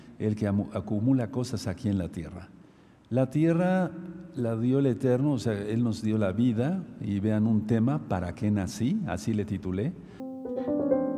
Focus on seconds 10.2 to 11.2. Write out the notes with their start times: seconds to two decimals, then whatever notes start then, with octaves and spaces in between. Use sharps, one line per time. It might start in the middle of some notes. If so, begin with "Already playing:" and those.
Already playing: C4
10.45 B3 B4
10.56 C4 C5
10.68 D4 D5
10.79 C#4 C#5
10.91 C4 C5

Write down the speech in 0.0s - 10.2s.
el que acumula cosas aquí en la tierra. La tierra la dio el Eterno, o sea, Él nos dio la vida, y vean un tema, ¿para qué nací? Así le titulé.